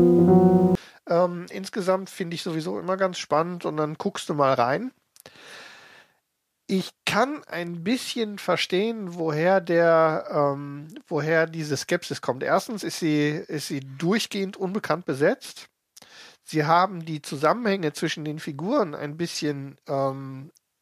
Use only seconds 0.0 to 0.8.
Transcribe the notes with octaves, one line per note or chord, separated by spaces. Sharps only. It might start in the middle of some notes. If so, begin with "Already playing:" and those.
Already playing: F3 B3
F3
F#3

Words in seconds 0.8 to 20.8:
ähm, insgesamt finde ich sowieso immer ganz spannend und dann guckst du mal rein. Ich kann ein bisschen verstehen, woher der, ähm, woher diese Skepsis kommt. Erstens ist sie, ist sie durchgehend unbekannt besetzt. Sie haben die Zusammenhänge zwischen den Figuren ein bisschen, ähm,